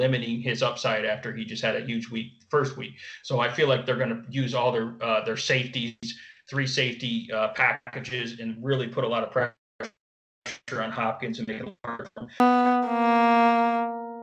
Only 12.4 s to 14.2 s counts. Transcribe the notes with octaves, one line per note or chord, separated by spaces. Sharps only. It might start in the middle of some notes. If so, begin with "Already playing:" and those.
Already playing: B3
A#3